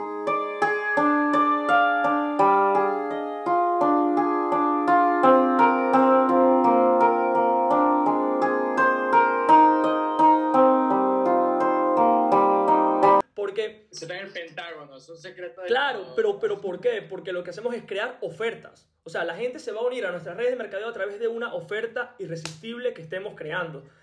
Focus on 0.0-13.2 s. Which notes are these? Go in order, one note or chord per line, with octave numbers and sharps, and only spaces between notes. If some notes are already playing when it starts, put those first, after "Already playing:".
Already playing: G#3 D#4 G#4
D5
G#4
D4
D5
F5
D4
G3
G#4
D#5
F4
D4
G#4
D4
F4
C4
A#4
C4
F4
A#3
A#4
A#3
D4
G#3
G#4
C5
A#4
D#4
D#5
D#4
C4
G3
F4
C5
A#3
G3
D#4
G3